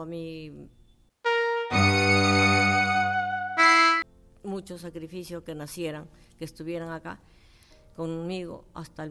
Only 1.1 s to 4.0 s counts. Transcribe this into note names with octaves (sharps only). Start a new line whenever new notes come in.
A#4
G2 F#5 D#6 C#7
E4 C7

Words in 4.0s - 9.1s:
mucho sacrificio que nacieran, que estuvieran acá conmigo hasta el